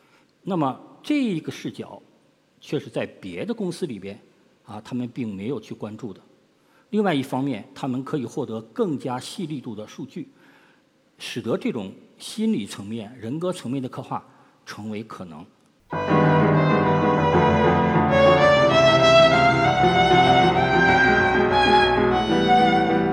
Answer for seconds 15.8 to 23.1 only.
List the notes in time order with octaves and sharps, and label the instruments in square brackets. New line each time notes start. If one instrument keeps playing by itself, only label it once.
[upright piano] G1 [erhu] B4
[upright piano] G2 D#3 G#3 B3
G1
G2 D#3 G#3 B3
[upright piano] G1 [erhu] C5
[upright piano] G2 D#3 G#3 B3
[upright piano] G1 [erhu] B4
[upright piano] G2 D#3 G#3 B3
F1
F2 D3 F3 A3
F1
F2 D3 F3 A3
F1
F2 D3 F3 A3
[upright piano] F1 [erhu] C#5
[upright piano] F2 D3 F3 A3
[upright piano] C#2 [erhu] D5
[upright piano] C3 E3
[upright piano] C#2 [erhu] E5
[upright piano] C3 E3
[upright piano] C#2 [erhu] E5
[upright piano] C3 E3
[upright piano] C#2 [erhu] F5
[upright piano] C3 E3
[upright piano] C2 [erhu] F#5
[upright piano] C3 F3
C2
C3 F3
C2
C3 F3
[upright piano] C2 [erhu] G5
[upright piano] C3 F3
B1
B2 G#3
B1
B2 G#3
[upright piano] B1 [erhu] G#5
[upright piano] B2 G#3
B1
B2 G#3
[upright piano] A2 [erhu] F#5
[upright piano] E3 G3 B3
A2
E3 G3 B3
A2
E3 G3 B3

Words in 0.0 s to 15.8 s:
那么这一个视角，却是在别的公司里边啊，他们并没有去关注的。另外一方面，他们可以获得更加细粒度的数据，使得这种心理层面、人格层面的刻画成为可能。